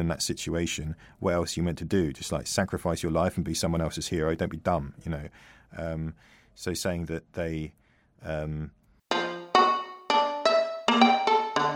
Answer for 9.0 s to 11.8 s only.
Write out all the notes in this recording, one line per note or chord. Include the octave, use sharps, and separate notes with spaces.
F3
F#4
D4
E5
A#3
G5
A4
D3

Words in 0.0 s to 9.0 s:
in that situation. What else are you meant to do? Just like sacrifice your life and be someone else's hero. Don't be dumb, you know. Um, so saying that they, um,